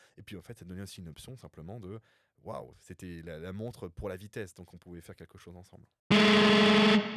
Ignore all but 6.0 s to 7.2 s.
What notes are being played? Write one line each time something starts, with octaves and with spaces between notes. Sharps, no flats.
G#3 A3